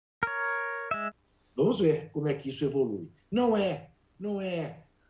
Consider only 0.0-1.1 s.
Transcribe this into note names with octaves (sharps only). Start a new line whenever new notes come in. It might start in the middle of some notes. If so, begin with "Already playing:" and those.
A#4 C#5
G#3 E5